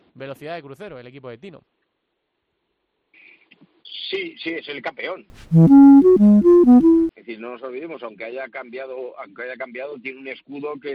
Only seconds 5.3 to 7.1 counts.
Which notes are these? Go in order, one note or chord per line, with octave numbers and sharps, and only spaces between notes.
E3
C#4
F#4
G#3
F4
B3
E4